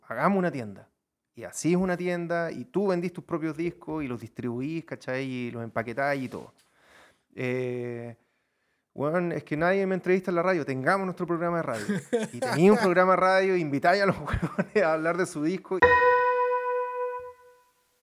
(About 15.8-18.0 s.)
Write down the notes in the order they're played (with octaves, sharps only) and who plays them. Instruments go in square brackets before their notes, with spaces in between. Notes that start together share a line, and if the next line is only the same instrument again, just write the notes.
[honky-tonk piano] B4 A#6